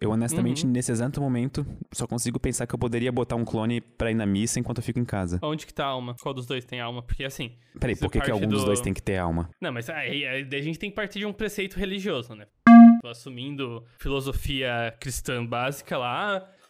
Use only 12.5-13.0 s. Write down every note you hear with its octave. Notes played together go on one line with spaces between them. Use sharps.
A#3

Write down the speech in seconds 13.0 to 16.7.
Assumindo filosofia cristã básica lá,